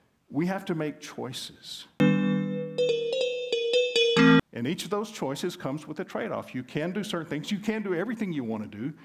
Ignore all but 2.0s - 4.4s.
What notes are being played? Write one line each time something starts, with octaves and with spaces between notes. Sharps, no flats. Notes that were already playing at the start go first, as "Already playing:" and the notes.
Already playing: D#3 G3 B3 D4 B4
B4
A#4
C5
B4
A#4
B4
A#4
E3 A3 C4 A#4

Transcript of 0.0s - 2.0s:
we have to make choices.